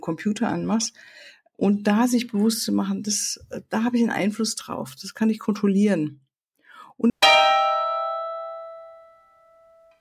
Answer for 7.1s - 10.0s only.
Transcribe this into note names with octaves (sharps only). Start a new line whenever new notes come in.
D#5 E5 G5 A#5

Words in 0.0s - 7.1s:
Computer anmachst. Und da sich bewusst zu machen, das, da habe ich einen Einfluss drauf. Das kann ich kontrollieren. Und